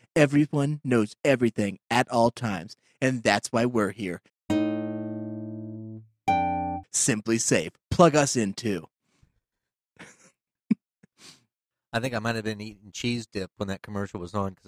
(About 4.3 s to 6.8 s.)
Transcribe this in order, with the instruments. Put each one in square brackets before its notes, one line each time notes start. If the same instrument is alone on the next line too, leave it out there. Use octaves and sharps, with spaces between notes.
[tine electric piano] A2 [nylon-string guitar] D#4
[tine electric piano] F2 D4 [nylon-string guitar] G5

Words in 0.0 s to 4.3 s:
Everyone knows everything at all times. And that's why we're here.